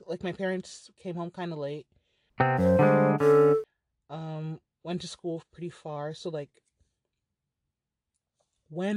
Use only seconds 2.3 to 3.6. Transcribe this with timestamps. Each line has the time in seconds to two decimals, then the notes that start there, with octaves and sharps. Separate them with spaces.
2.40 C3 B3 C4
2.58 F#2 C5
2.79 D3 G3 G#3
3.20 D3 C#4 A4